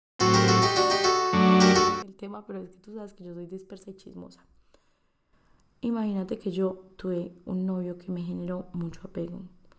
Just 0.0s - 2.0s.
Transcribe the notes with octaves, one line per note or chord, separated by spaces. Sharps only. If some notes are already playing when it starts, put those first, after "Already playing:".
A2 F#3 C4 F#4 A4
G4 A#4
F#4 A4
D#4 G4
D4 F#4
D#4 G4
F#4 A4
F#2 F#3 A3 D4
G4 A#4
F#4 A4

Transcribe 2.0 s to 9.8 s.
el tema, pero es que tú sabes que yo soy dispersa y chismosa. Imagínate que yo tuve un novio que me generó mucho apego.